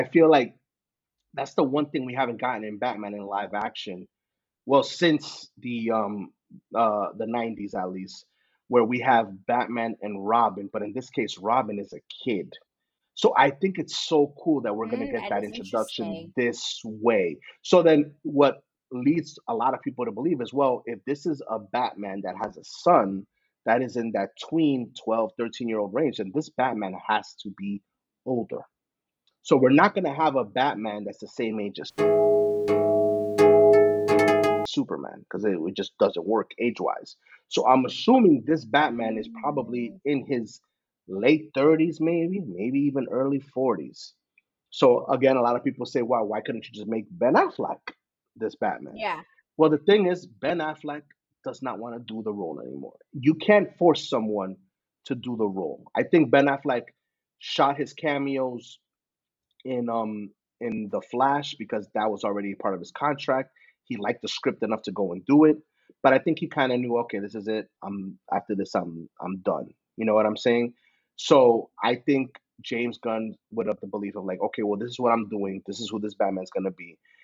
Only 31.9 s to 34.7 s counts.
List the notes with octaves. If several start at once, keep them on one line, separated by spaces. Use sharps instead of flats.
G#2 E3 A3 G#4
G#2 E3 A3
G#2 E3 A3 G#4
A4
G#2 E3 A3 G#4
A4
G#4
G#4